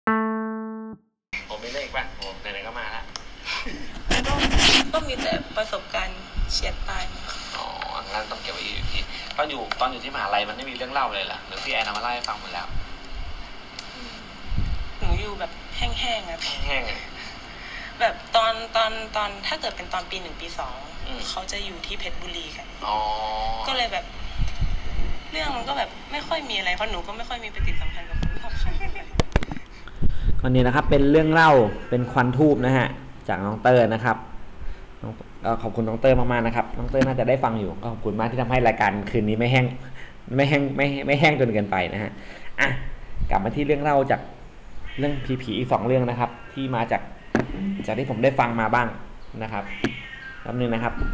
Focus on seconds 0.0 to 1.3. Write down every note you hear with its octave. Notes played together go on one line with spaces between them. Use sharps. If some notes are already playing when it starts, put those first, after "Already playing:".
A3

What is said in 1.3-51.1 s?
ผมมีเรื่องอีกป่ะโอ้ไหนๆก็มาละแล้วก็ก็มีแต่ประสบการณ์เฉียดตายมาอ๋องั้นต้องเก็บไว้อีกทีตอนอยู่ตอนอยู่ที่มหาลัยมันไม่มีเรื่องเล่าเลยเหรอหรือพี่แอนเอามาเล่าให้ฟังหมดแล้วหนูอยู่แบบแห้งๆอะพี่แห้งๆอะแบบตอนตอนตอนถ้าเกิดเป็นตอนปีหนึ่งปีสอง อืม เขาจะอยู่ที่เพชรบุรีกัน อ๋อก็เลยแบบเรื่องมันก็แบบไม่ค่อยมีอะไรเพราะหนูก็ไม่ค่อยมีปฏิสัมพันธ์กับคนรอบข้างก็นี่นะครับเป็นเรื่องเล่าเป็นควันธูปนะฮะจากน้องเตอร์นะครับน้องก็ขอบคุณน้องเตอร์มากๆนะครับน้องเตอร์น่าจะได้ฟังอยู่ก็ขอบคุณมากที่ทำให้รายการคืนนี้ไม่แห้งไม่แห้งไม่ไม่แห้งจนเกินไปนะฮะอะกลับมาที่เรื่องเล่าจากเรื่องผีๆอีกสองเรื่องนะครับ ที่มาจากจากที่ผมได้ฟังมาบ้างนะครับแป๊บนึงนะครับ